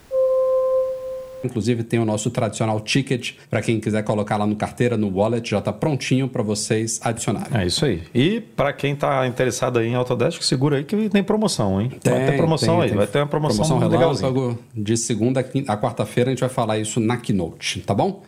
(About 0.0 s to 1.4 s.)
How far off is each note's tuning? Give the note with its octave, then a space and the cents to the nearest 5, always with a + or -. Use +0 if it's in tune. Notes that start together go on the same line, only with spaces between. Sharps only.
C5 -10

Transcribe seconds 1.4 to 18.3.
Inclusive tem o nosso tradicional ticket para quem quiser colocar lá no carteira, no wallet, já está prontinho para vocês adicionarem. É isso aí. E pra quem tá interessado em Autodesk, segura aí que tem promoção, hein? vai ter promoção tem, aí, tem vai ter uma promoção, legalzinha. relâmpago de segunda a quarta-feira, a gente vai falar isso na Keynote, tá bom?